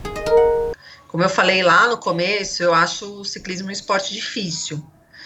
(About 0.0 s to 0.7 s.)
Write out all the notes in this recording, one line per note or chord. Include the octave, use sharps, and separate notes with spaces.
G#4
D#5
A#4
F#5